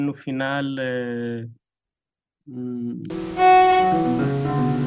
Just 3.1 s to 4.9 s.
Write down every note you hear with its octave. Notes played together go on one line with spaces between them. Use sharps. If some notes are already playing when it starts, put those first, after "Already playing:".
Already playing: E3 F#3
F#4
F#3
E3
B2
C#3
D3
B2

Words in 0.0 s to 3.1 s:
no final eh, hum,